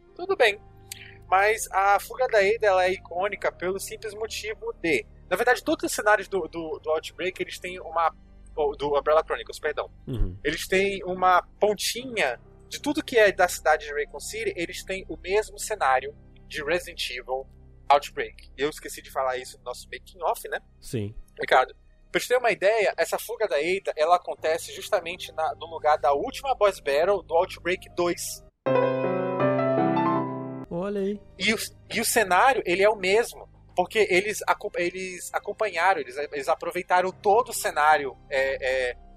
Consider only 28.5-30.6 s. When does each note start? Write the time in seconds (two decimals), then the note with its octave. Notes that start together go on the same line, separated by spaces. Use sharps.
28.66 C3 C5
28.75 B4
28.83 C5
29.04 F#3
29.40 C3 D5
29.58 E5
29.77 E3 G3 F#5
29.96 A5
30.06 C6
30.14 C3 B5